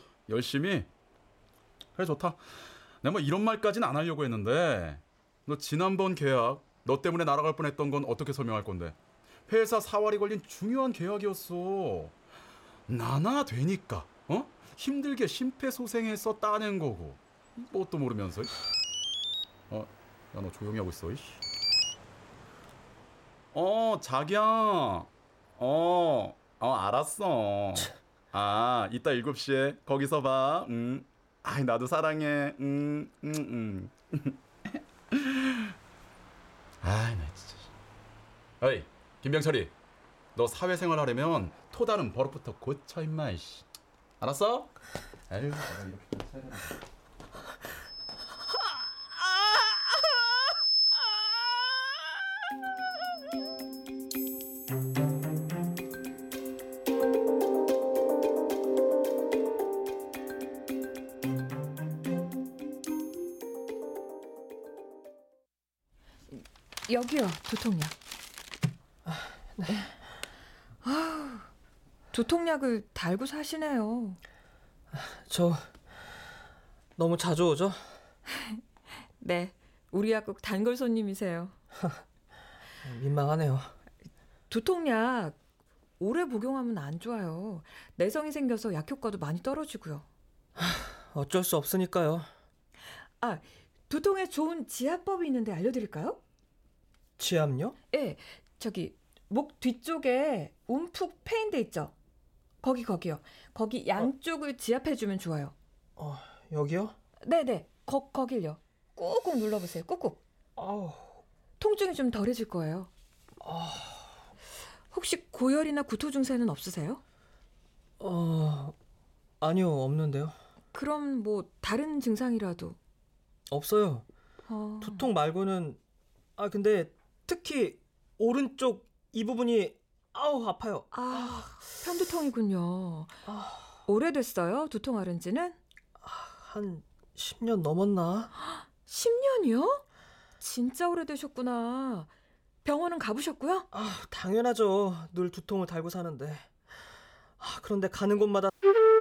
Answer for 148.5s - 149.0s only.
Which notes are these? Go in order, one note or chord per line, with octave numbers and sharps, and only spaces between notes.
G4
A#4
A4